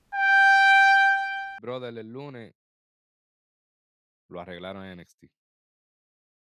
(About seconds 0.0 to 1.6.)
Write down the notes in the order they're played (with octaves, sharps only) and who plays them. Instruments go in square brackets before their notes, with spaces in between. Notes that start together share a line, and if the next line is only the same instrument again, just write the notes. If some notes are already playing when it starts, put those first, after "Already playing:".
[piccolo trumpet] G5